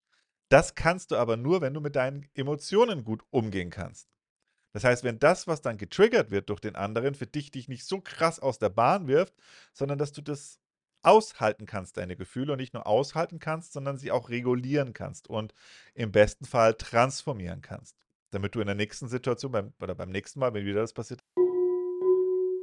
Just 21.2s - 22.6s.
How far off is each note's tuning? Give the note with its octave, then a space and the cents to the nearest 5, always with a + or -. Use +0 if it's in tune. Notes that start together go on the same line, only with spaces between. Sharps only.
F#4 -45
F#4 +0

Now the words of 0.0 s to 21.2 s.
Das kannst du aber nur, wenn du mit deinen Emotionen gut umgehen kannst. Das heißt, wenn das, was dann getriggert wird durch den anderen, für dich dich nicht so krass aus der Bahn wirft, sondern dass du das aushalten kannst, deine Gefühle und nicht nur aushalten kannst, sondern sie auch regulieren kannst und im besten Fall transformieren kannst, damit du in der nächsten Situation beim, oder beim nächsten Mal, wenn wieder das passiert